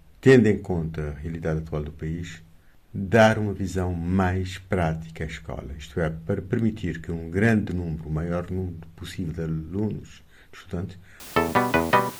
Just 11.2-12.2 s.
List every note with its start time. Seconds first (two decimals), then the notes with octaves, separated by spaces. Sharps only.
11.36 E2 A4
11.55 B2 G3 B3
11.74 E2 B4
11.93 B2 G3 B3 D#5